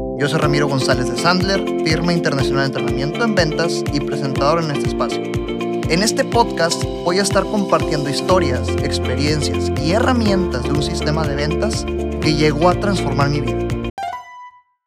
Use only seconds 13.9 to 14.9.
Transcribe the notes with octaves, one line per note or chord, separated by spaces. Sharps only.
G5
F5
F#5
B5